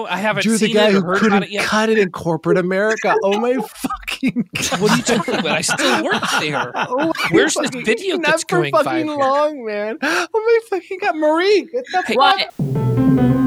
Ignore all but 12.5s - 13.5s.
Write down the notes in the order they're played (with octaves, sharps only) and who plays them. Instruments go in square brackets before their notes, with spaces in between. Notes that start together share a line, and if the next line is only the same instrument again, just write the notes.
[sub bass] C3
[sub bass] B2 [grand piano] A3
[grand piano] C4
[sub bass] C3
[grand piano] B3
C4